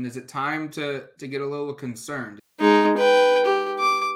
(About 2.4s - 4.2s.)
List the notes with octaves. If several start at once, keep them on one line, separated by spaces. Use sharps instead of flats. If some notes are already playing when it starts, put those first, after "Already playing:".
G#3 D#4
B4 G5
G4
D6